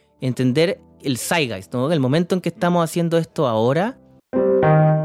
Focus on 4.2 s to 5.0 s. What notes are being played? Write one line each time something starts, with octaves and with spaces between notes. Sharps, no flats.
G3 C4
D#3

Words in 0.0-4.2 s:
entender el zeitgeist, ¿no? El momento en que estamos haciendo esto ahora